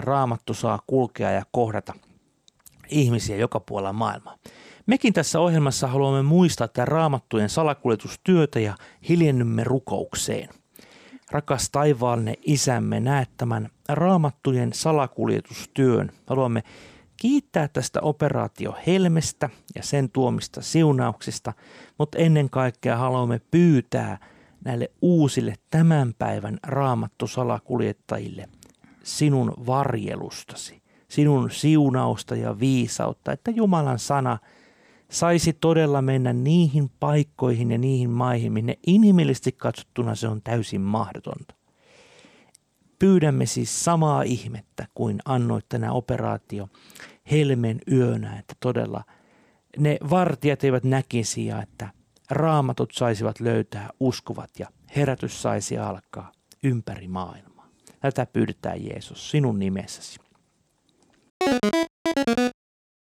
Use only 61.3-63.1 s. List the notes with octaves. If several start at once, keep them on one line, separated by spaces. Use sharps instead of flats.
F#4
C#4
B3
G#3
E4
E4
C#4
A#3
B3